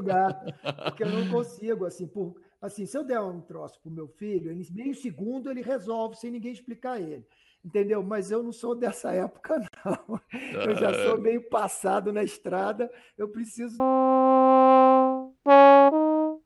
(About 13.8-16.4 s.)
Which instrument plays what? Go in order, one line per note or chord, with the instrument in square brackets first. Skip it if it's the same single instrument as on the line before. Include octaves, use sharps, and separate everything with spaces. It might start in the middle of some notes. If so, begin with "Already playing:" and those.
Already playing: [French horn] C4
C#4
D#4